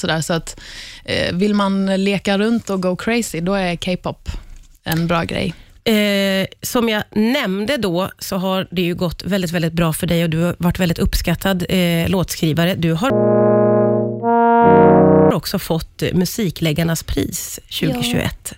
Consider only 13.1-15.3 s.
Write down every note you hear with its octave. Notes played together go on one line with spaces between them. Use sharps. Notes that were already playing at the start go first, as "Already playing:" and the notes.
Already playing: A#2 G#3
A#3
F#2 D#3 F#3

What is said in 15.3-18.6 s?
också fått eh, Musikläggarnas pris 2021.